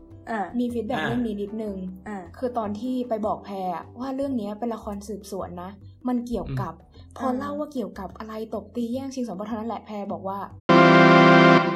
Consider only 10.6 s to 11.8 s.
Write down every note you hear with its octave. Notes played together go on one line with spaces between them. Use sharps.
E3 G3 C4 F4 C5